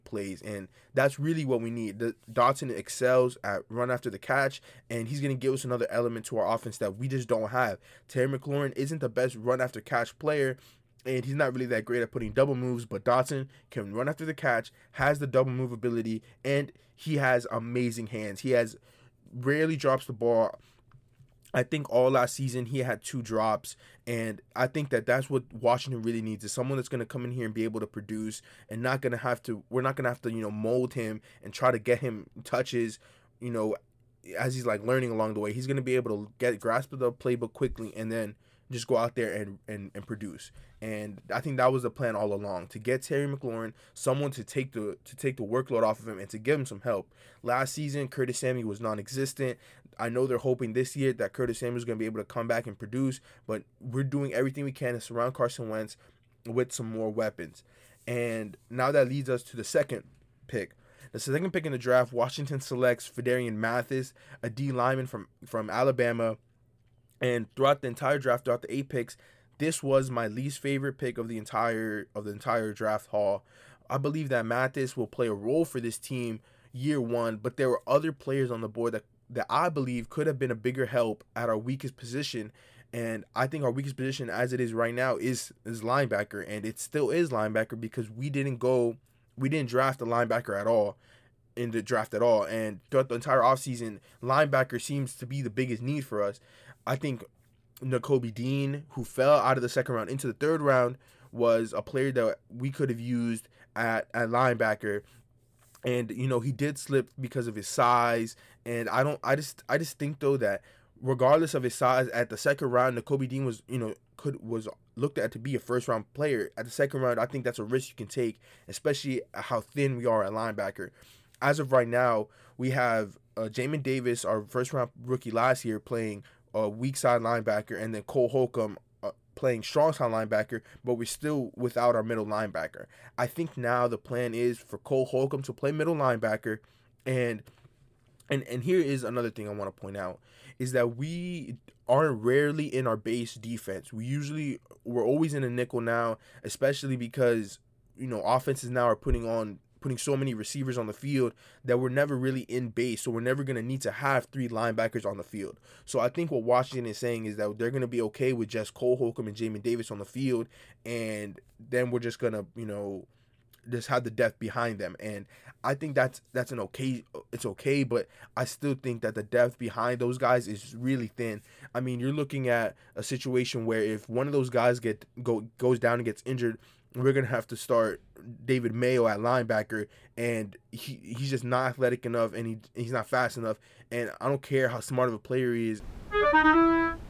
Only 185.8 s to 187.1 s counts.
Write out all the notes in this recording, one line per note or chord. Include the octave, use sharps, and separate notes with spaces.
G#4
D5
D#4
D#4
E4